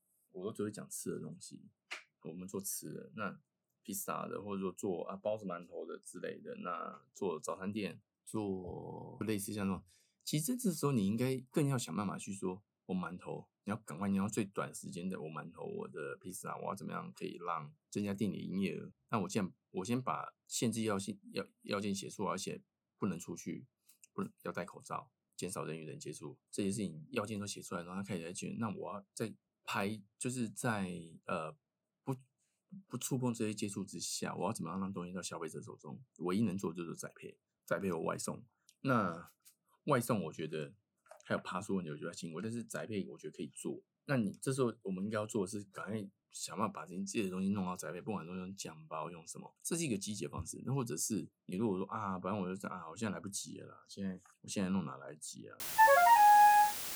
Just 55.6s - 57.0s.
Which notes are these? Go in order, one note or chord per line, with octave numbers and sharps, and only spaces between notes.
A5
C#5
F5
A#5
G#5